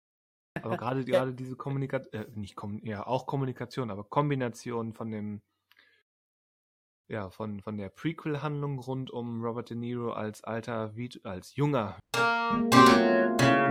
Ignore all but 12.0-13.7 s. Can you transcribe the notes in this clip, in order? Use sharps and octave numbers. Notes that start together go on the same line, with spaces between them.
A#3
G#3 A#3
A#3 C4 C#4 F#4 G4
F#3 A3 B3 F4
C#3 E4 F5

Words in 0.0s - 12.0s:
Aber gerade, gerade diese Kommunikation, äh, nicht Kom ja, auch Kommunikation, aber Kombination von dem, ja, von, von der Prequel-Handlung rund um Robert De Niro als alter, Vito, als junger